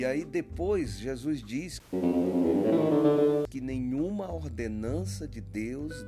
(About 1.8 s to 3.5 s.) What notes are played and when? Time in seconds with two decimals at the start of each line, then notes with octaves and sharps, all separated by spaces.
1.92 F#2
2.02 F2
2.13 F2
2.22 F#2
2.33 F2
2.43 E2
2.54 G2
2.64 A2
2.72 E3
2.77 D#3
2.91 D3
3.04 D3
3.18 D3